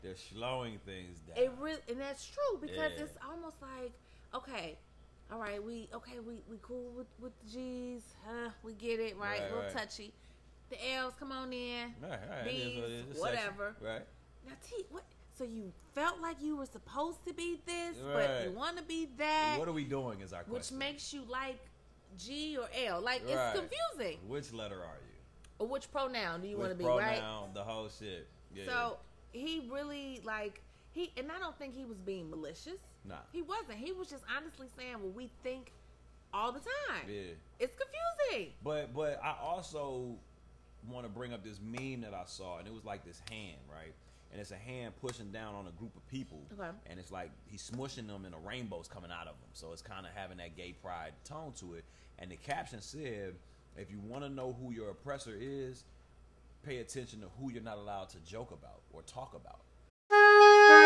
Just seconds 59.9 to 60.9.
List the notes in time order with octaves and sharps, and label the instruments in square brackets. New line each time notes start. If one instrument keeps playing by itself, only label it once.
[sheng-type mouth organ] G#4
G#5
D#4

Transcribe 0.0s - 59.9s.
They're slowing things down. It really, and that's true because Yeah. it's almost like, okay, all right, we okay, we we cool with with the G's, huh? We get it, right? Right, A little right. touchy. The L's, come on in. Right, right. B's, what it is. It's whatever. sexy. Right. Now, T, what? So you felt like you were supposed to be this, but you want to be that, What are we doing? Is our which question. makes you like G or L. Like Right. it's confusing. Which letter are you? Or which pronoun do you want to be, pronoun? right? The whole shit. Yeah. So he really like he, and I don't think he was being malicious. Nah. he wasn't. He was just honestly saying what we think all the time. Yeah. It's confusing. But but I also want to bring up this meme that I saw, and it was like this hand, right? And it's a hand pushing down on a group of people, Okay. and it's like he's smushing them, and a rainbow's coming out of them. So it's kind of having that gay pride tone to it. And the caption said, "If you want to know who your oppressor is, pay attention to who you're not allowed to joke about or talk about."